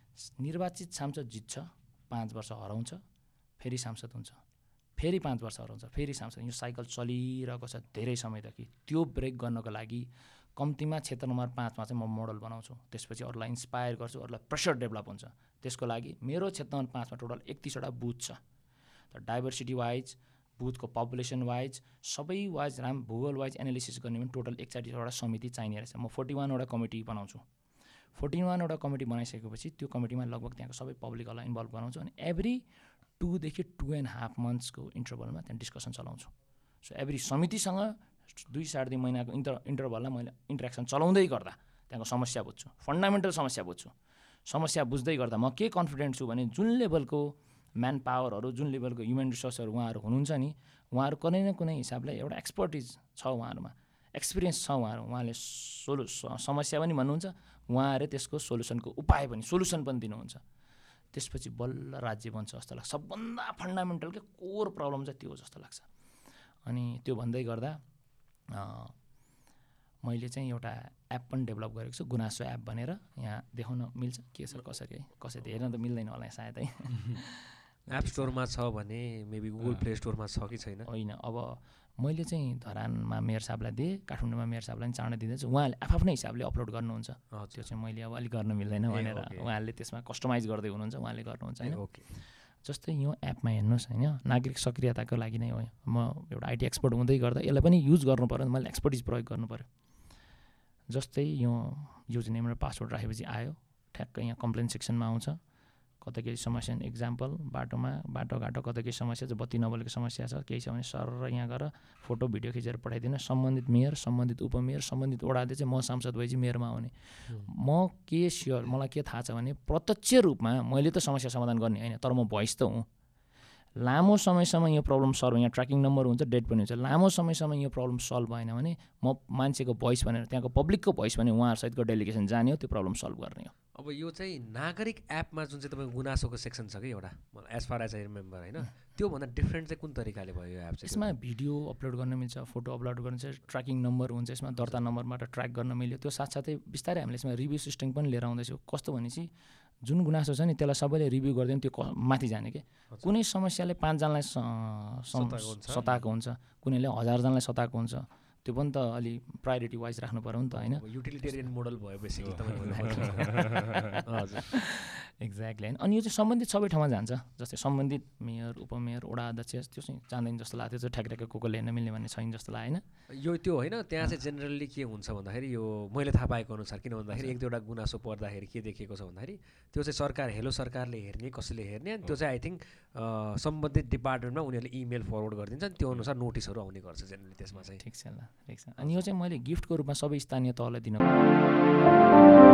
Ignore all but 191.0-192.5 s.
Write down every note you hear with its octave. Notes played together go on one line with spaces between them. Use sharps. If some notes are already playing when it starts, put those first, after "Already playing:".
Already playing: D3 F3 A3 C4 F4
A2 G3 C4 F4 G4
D4
C4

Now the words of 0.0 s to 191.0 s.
निर्वाचित सांसद जित्छ पाँच वर्ष हराउँछ फेरि सांसद हुन्छ। फेरि पाँच वर्ष हराउँछ फेरि सांसद यो साइकल चलिरहेको छ धेरै समयदेखि। त्यो ब्रेक गर्नको लागि कम्तीमा क्षेत्र नम्बर पाँचमा चाहिँ म मोडल बनाउँछु। त्यसपछि अरूलाई इन्सपायर गर्छु अरूलाई प्रेसर डेभलप हुन्छ। त्यसको लागि मेरो क्षेत्र नम्बर पाँचमा टोटल एकतिसवटा बुथ छ। त डाइभर्सिटी वाइज बुथको पपुलेसन वाइज सबै वाइज राम भूगोल वाइज एनालिसिस गर्ने भने टोटल एकचालिसवटा समिति चाहिने रहेछ। म फोर्टी वानवटा कमिटी बनाउँछु। फोर्टी वानवटा कमिटी बनाइसकेपछि त्यो कमिटीमा लगभग त्यहाँको सबै पब्लिकहरूलाई इन्भल्भ गराउँछु। अनि एभ्री टूदेखि टु एन्ड हाफ मन्थ्सको इन्टरभलमा त्यहाँ डिस्कसन चलाउँछु। सो एभ्री समितिसँग दुई साढे दुई महिनाको इन्टर इन्टरभलमा मैले इन्ट्रेक्सन चलाउँदै गर्दा त्यहाँको समस्या बुझ्छु। फन्डामेन्टल समस्या बुझ्छु। समस्या बुझ्दै गर्दा म के कन्फिडेन्ट छु भने जुन लेभलको म्यान पावरहरू जुन लेभलको ह्युमन रिसोर्सहरू उहाँहरू हुनुहुन्छ नि उहाँहरू कुनै न कुनै हिसाबले एउटा एक्सपर्टिज छ उहाँहरूमा। एक्सपिरियन्स छ उहाँहरू। उहाँले सोलु समस्या पनि भन्नुहुन्छ उहाँहरूले त्यसको सोल्युसनको उपाय पनि सोल्युसन पनि दिनुहुन्छ। त्यसपछि बल्ल राज्य बन्छ जस्तो लाग्छ। सबभन्दा फन्डामेन्टल के कोर प्रब्लम चाहिँ त्यो हो जस्तो लाग्छ। अनि त्यो भन्दै गर्दा मैले चाहिँ एउटा एप पनि डेभलप गरेको छु गुनासो एप भनेर। यहाँ देखाउन मिल्छ। के छ कसरी है कसरी? हेर्न त मिल्दैन होला सायद। है एप स्टोरमा छ भने मेबी गुगल प्ले स्टोरमा छ कि छैन? होइन अब मैले चाहिँ धरानमा मेयर साहबलाई दिएँ काठमाडौँमा मेयर साहबलाई पनि चाँडै दिँदैछु। उहाँले आफ्नै हिसाबले अपलोड गर्नुहुन्छ। त्यो चाहिँ मैले अब अलिक गर्न मिल्दैन भनेर उहाँले त्यसमा कस्टमाइज गर्दै हुनुहुन्छ उहाँले गर्नुहुन्छ होइन? ओके। जस्तै यो एपमा हेर्नुहोस् होइन नागरिक सक्रियताको लागि नै हो म एउटा आइटी एक्सपर्ट हुँदै गर्दा यसलाई पनि युज गर्नु पऱ्यो मैले एक्सपर्टिज प्रयोग गर्नु पऱ्यो जस्तै यो युज नेम र पासवर्ड राखेपछि आयो ठ्याक्कै यहाँ कम्प्लेन सेक्सनमा आउँछ। कता केही समस्या इक्जाम्पल बाटोमा बाटोघाटो कता केही समस्या छ बत्ती नबलेको समस्या छ केही छ। भने सर यहाँ गएर फोटो भिडियो खिचेर पठाइदिनु। सम्बन्धित मेयर सम्बन्धित उपमेयर सम्बन्धित ओडाले चाहिँ म सांसद भएपछि मेयरमा आउने। म के स्योर मलाई के थाहा छ भने प्रत्यक्ष रूपमा मैले त समस्या समाधान गर्ने होइन तर म भोइस त हुँ। लामो समयसम्म यो प्रब्लम सल्भ यहाँ ट्र्याकिङ नम्बर हुन्छ डेट पनि हुन्छ। लामो समयसम्म यो प्रब्लम सल्भ भएन भने म मान्छेको भोइस भनेर त्यहाँको पब्लिकको भोइस भने उहाँहरूसहितको डेलिगेसन जाने हो त्यो प्रब्लम सल्भ गर्ने हो। अब यो चाहिँ नागरिक एपमा जुन चाहिँ तपाईँको गुनासोको सेक्सन छ कि एउटा as far as I remember होइन? त्योभन्दा डिफ्रेन्ट चाहिँ कुन तरिकाले भयो यो एप चाहिँ? यसमा भिडियो अपलोड गर्न मिल्छ फोटो अपलोड गर्न चाहिँ ट्र्याकिङ नम्बर हुन्छ यसमा दर्ता नम्बरबाट ट्र्याक गर्न मिल्यो। त्यो साथसाथै बिस्तारै हामीले यसमा रिभ्यू सिस्टम पनि लिएर आउँदैछौँ। कस्तो भनेपछि जुन गुनासो छ नि त्यसलाई सबैले रिभ्यू गरिदियो त्यो माथि जाने कि? कुनै समस्याले पाँचजनालाई सताएको हुन्छ। कुनैले हजारजनालाई सताएको हुन्छ। त्यो पनि त अलि प्रायोरिटी वाइज राख्नु पऱ्यो नि त होइन? युटिलिटेरियन मोडल भयो बेसिकली एक्ज्याक्टली होइन? अनि यो चाहिँ सम्बन्धित सबै ठाउँमा जान्छ जस्तै सम्बन्धित मेयर उपमेयर वडा अध्यक्ष त्यो चाहिँ जाँदैन जस्तो लाग्यो त्यो चाहिँ ठ्याक्ठ्याक्कै को कोले हेर्न मिल्ने भन्ने छैन जस्तो लाग्यो होइन? यो त्यो होइन त्यहाँ चाहिँ जेनरली के हुन्छ भन्दाखेरि यो मैले थाहा पाएको अनुसार किन भन्दाखेरि एक दुईवटा गुनासो पर्दाखेरि के देखिएको छ भन्दाखेरि त्यो चाहिँ सरकार हेलो सरकारले हेर्ने कसैले हेर्ने अनि त्यो चाहिँ आई थिङ्क सम्बन्धित डिपार्टमेन्टमा उनीहरूले इमेल फरवर्ड गरिदिन्छ अनि त्यो अनुसार नोटिसहरू आउने गर्छ जेनरली त्यसमा चाहिँ। ठिक छ ल। ठिक छ। अनि यो चाहिँ मैले गिफ्टको रूपमा सबै स्थानीय तहलाई दिन